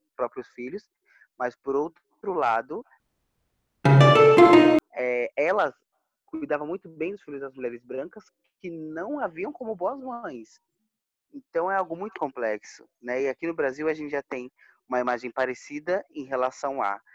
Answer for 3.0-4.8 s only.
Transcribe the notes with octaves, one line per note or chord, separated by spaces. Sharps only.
C#3
D5
A4
F4
D#4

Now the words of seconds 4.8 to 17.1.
é, elas cuidavam muito bem dos filhos das mulheres brancas que não haviam como boas mães. Então é algo muito complexo, né? E aqui no Brasil a gente já tem uma imagem parecida em relação a